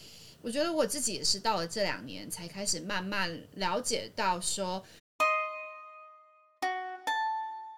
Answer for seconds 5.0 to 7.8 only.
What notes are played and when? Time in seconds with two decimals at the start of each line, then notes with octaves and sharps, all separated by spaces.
5.20 D#5 C6
6.62 F#4
7.07 A5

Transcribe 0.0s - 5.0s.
我觉得我自己也是到了这两年才开始慢慢了解到说，